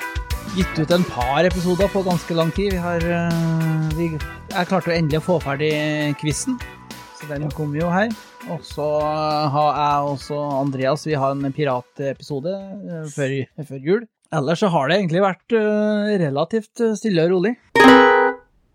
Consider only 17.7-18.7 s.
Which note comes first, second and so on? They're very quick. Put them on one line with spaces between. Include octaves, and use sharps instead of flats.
A#4 G#4 C4 B4